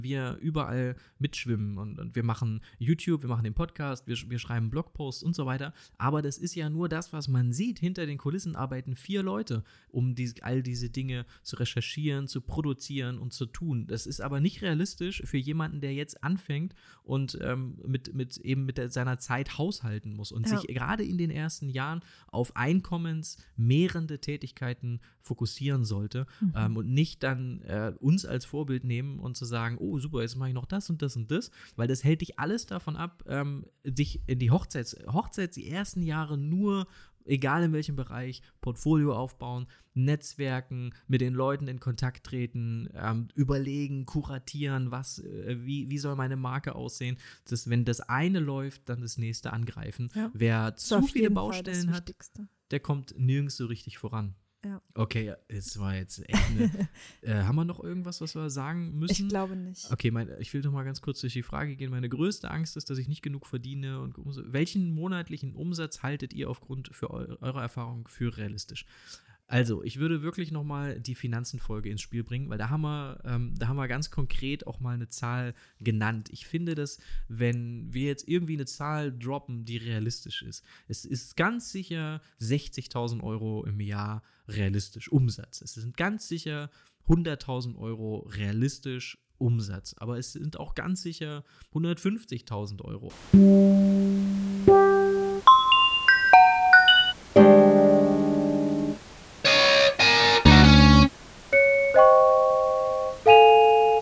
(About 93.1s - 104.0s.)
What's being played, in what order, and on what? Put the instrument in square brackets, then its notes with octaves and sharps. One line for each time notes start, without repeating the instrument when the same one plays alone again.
[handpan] G3
G4
[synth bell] C6
F7
G6
F#5
F#6
F#7
[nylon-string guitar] D#3 G3 G#3 D4 C5 D5
[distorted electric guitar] C#5 D#5
A#4 G#5
[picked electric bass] D2 [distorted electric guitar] D#4 F#4
[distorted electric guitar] C#4
[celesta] C#5 C#7
C5 D#5 G5 C#6
A4 F5 G#5 D#7 F7